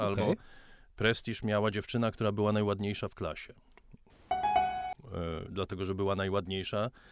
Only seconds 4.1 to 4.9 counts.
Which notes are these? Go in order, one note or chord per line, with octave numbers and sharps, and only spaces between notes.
F#5
G#5
F#5